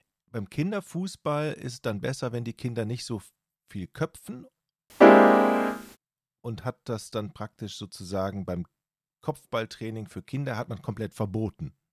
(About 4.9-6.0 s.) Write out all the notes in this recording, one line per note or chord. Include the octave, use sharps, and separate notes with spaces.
G#3 A#3 C4 D4 E4 G4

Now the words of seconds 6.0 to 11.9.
und hat das dann praktisch sozusagen beim Kopfballtraining für Kinder hat man komplett verboten.